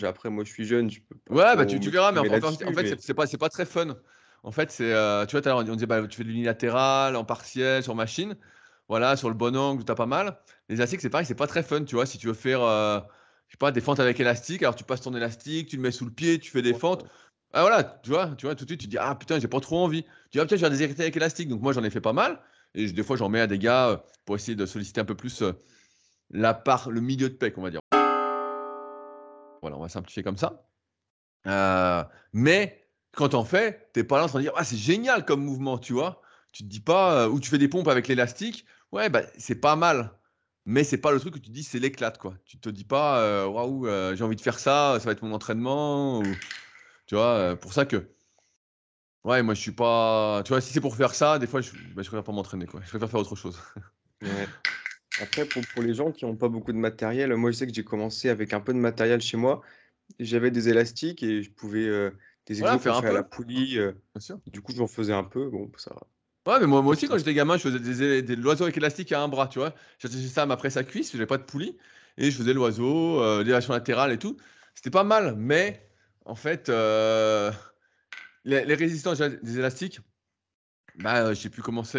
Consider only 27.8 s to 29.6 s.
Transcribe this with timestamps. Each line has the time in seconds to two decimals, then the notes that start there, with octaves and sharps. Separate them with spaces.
27.92 C4 D4 G#4 F#5